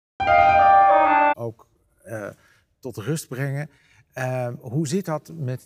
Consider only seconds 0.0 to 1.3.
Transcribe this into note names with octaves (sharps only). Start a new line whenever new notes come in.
G5
D#5 F5
G5
D#5 G5
D5
D#4
D4